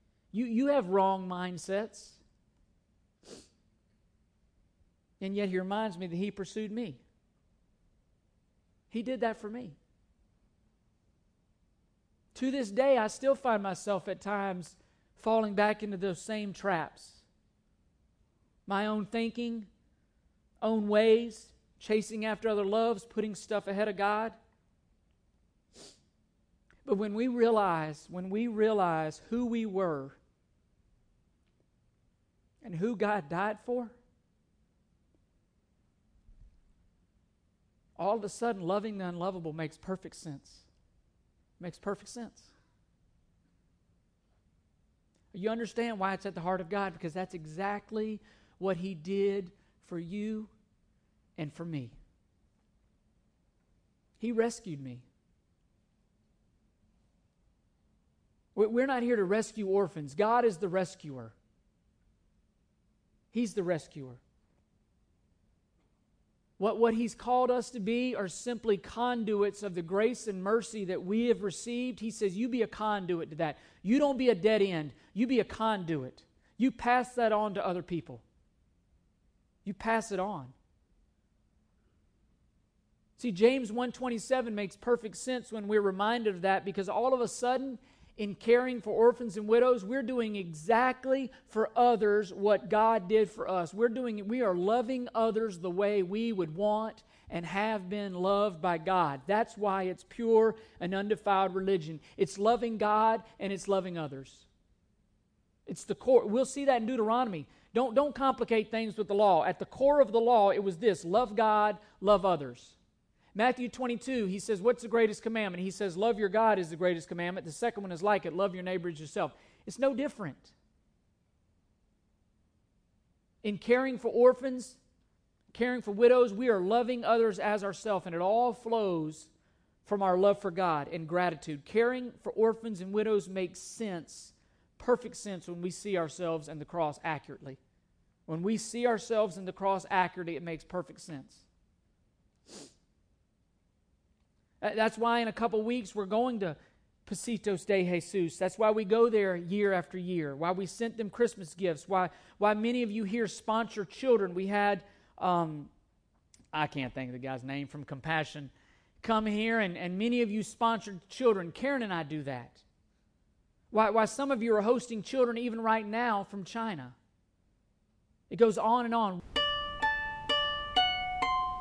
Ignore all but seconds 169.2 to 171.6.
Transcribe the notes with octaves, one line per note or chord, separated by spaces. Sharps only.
D5
A5
D5
F#5
C6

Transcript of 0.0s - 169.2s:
You, you have wrong mindsets. And yet he reminds me that he pursued me. He did that for me. To this day, I still find myself at times falling back into those same traps. My own thinking, own ways, chasing after other loves, putting stuff ahead of God. But when we realize, when we realize who we were and who God died for, all of a sudden loving the unlovable makes perfect sense. Makes perfect sense. You understand why it's at the heart of God because that's exactly what He did for you and for me. He rescued me. We're not here to rescue orphans. God is the rescuer. He's the rescuer. What, what he's called us to be are simply conduits of the grace and mercy that we have received. He says, You be a conduit to that. You don't be a dead end, you be a conduit. You pass that on to other people. You pass it on. See, James 127 makes perfect sense when we're reminded of that because all of a sudden in caring for orphans and widows, we're doing exactly for others what God did for us. We're doing we are loving others the way we would want and have been loved by God. That's why it's pure and undefiled religion. It's loving God and it's loving others. It's the core. We'll see that in Deuteronomy. Don't, don't complicate things with the law. At the core of the law, it was this love God, love others. Matthew 22, he says, What's the greatest commandment? He says, Love your God is the greatest commandment. The second one is like it love your neighbor as yourself. It's no different. In caring for orphans, caring for widows, we are loving others as ourselves, and it all flows from our love for God and gratitude. Caring for orphans and widows makes sense, perfect sense, when we see ourselves and the cross accurately. When we see ourselves in the cross accurately, it makes perfect sense. That's why in a couple weeks we're going to Pasitos de Jesus. That's why we go there year after year. Why we sent them Christmas gifts. Why why many of you here sponsor children. We had um, I can't think of the guy's name from Compassion come here, and, and many of you sponsored children. Karen and I do that. Why, why some of you are hosting children even right now from China. It goes on and on.